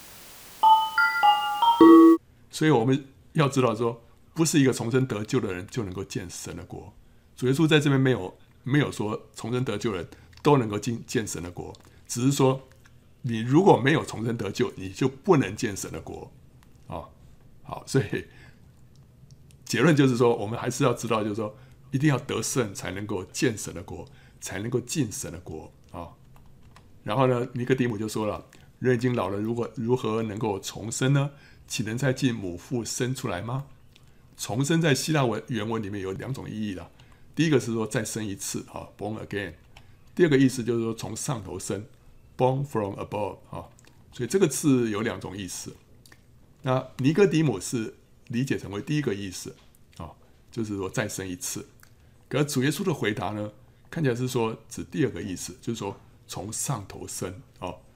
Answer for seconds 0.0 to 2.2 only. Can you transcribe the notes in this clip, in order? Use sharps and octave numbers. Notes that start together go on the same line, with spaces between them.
A5
F6
G#5
A#5
E4